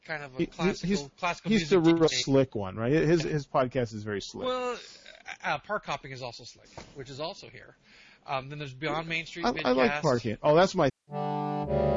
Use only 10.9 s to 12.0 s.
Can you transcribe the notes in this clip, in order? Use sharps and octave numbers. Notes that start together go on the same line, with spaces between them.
D3 G3 D4
D2 C#3 G3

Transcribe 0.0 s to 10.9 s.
kind of a classical he's classical he's the real slick one, right? His his podcast is very slick. Well, uh, park hopping is also slick, which is also here. Um, then there's Beyond Main Street I, I like parking. Oh, that's my